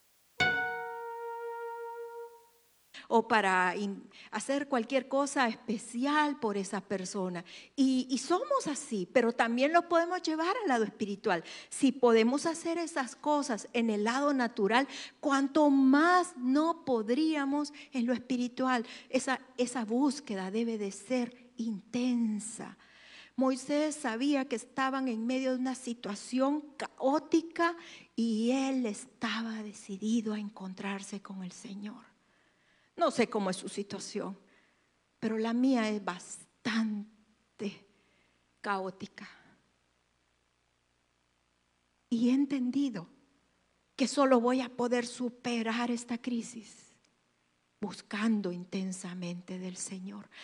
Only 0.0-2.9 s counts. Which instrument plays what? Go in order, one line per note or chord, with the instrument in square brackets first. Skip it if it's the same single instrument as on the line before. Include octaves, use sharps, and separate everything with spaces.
[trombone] A#4 [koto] F#5